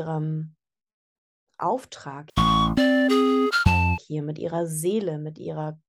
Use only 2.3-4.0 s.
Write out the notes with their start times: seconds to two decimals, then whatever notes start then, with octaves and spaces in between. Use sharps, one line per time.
2.37 A1 C#6
2.77 C4 D5
3.09 G#4
3.52 F6
3.66 F2 A5